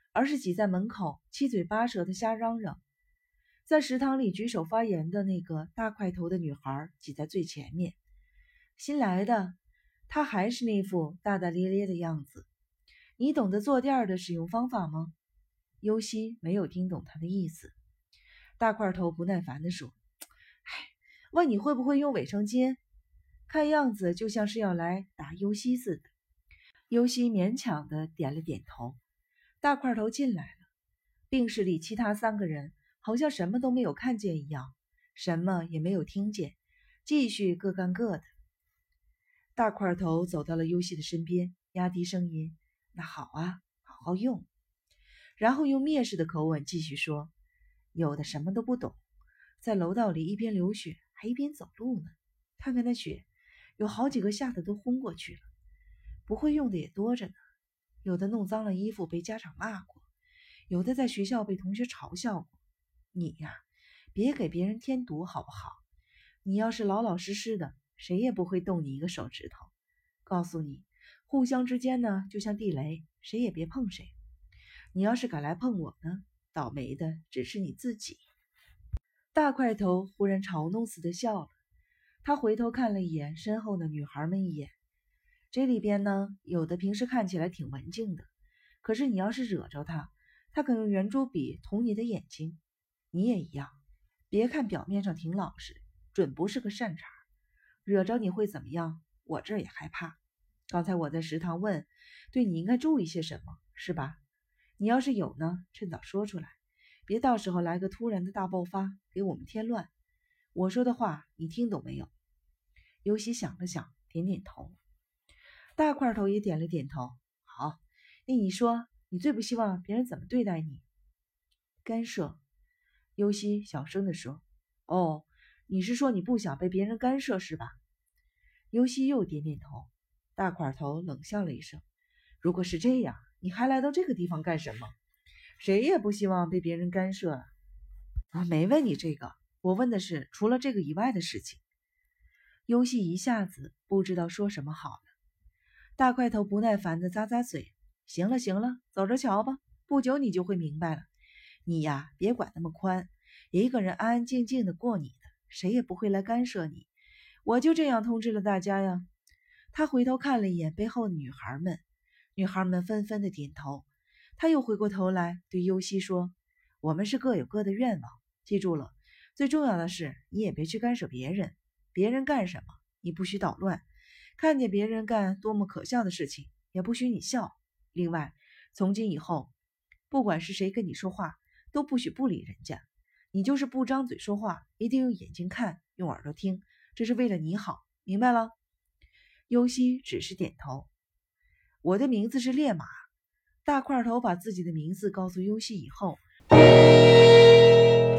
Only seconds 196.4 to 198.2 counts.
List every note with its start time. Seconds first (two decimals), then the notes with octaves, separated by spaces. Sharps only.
196.51 E1 D#4 A#4 E5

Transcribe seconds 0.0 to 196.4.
而是挤在门口，七嘴八舌的瞎嚷嚷。在食堂里举手发言的那个大块头的女孩挤在最前面，新来的，她还是那副大大咧咧的样子。你懂得坐垫的使用方法吗？尤西没有听懂他的意思。大块头不耐烦地说：“哎，问你会不会用卫生巾？看样子就像是要来打尤西似的。”尤西勉强的点了点头。大块头进来了，病室里其他三个人好像什么都没有看见一样，什么也没有听见，继续各干各的。大块头走到了尤西的身边，压低声音。那好啊，好好用。然后用蔑视的口吻继续说：“有的什么都不懂，在楼道里一边流血还一边走路呢。看看那血，有好几个吓得都昏过去了。不会用的也多着呢，有的弄脏了衣服被家长骂过，有的在学校被同学嘲笑过。你呀，别给别人添堵好不好？你要是老老实实的，谁也不会动你一个手指头。告诉你。”互相之间呢，就像地雷，谁也别碰谁。你要是敢来碰我呢，倒霉的只是你自己。大块头忽然嘲弄似的笑了，他回头看了一眼身后的女孩们一眼。这里边呢，有的平时看起来挺文静的，可是你要是惹着他，他可用圆珠笔捅你的眼睛。你也一样，别看表面上挺老实，准不是个善茬。惹着你会怎么样？我这儿也害怕。刚才我在食堂问，对你应该注意些什么，是吧？你要是有呢，趁早说出来，别到时候来个突然的大爆发，给我们添乱。我说的话你听懂没有？尤西想了想，点点头。大块头也点了点头。好，那你说，你最不希望别人怎么对待你？干涉。尤西小声地说：“哦，你是说你不想被别人干涉是吧？”尤西又点点头。大块头冷笑了一声：“如果是这样，你还来到这个地方干什么？谁也不希望被别人干涉。我没问你这个，我问的是除了这个以外的事情。”游戏一下子不知道说什么好了。大块头不耐烦的咂咂嘴：“行了行了，走着瞧吧，不久你就会明白了。你呀，别管那么宽，一个人安安静静的过你的，谁也不会来干涉你。我就这样通知了大家呀。他回头看了一眼背后的女孩们，女孩们纷纷的点头。他又回过头来对尤西说：“我们是各有各的愿望，记住了。最重要的是，你也别去干涉别人，别人干什么，你不许捣乱。看见别人干多么可笑的事情，也不许你笑。另外，从今以后，不管是谁跟你说话，都不许不理人家。你就是不张嘴说话，一定用眼睛看，用耳朵听，这是为了你好，明白了？”尤西只是点头。我的名字是烈马。大块头把自己的名字告诉尤西以后，